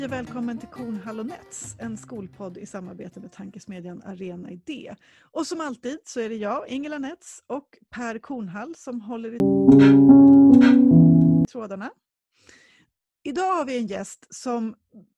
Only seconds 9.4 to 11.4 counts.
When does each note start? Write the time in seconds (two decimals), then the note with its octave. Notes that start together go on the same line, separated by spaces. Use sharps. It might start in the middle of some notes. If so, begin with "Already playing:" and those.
Already playing: C#3 G3
9.68 C#3
10.09 C#4
10.49 B3
10.91 E3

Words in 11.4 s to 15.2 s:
trådarna. Idag har vi en gäst som